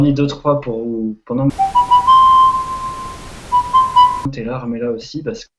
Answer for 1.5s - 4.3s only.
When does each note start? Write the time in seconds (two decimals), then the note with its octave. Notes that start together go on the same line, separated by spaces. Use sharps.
1.59 G5
1.75 B5
1.91 B5
2.07 C6
3.52 B5
3.74 C6
3.96 B5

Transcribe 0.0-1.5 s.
lis deux, trois pour pendant